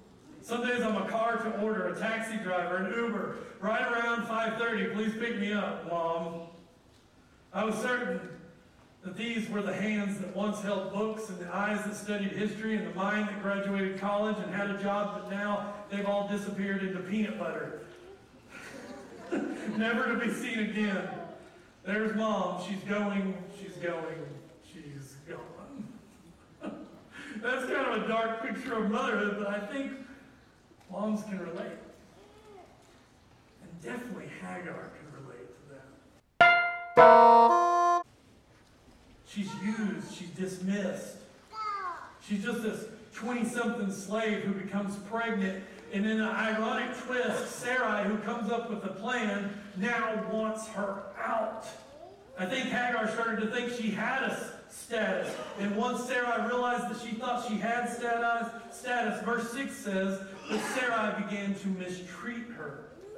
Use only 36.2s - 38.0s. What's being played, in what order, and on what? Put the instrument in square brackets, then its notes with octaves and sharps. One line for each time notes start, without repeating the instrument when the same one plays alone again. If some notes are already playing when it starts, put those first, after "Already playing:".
[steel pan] F5
[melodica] A#3 [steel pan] B4 E5 F#5
[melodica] F4